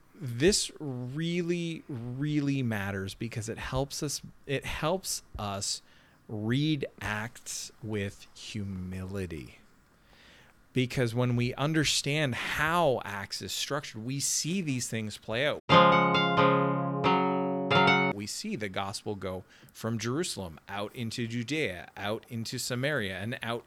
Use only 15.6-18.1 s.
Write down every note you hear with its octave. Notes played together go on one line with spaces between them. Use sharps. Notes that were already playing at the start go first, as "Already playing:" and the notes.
C#3 F3 G#3 F5
F#5
F5
C#3 F3 G#3
C#3 F#3
C#3 F#3 F5
F#5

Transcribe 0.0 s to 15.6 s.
this really, really matters because it helps us. It helps us read Acts with humility because when we understand how acts is structured we see these things play out.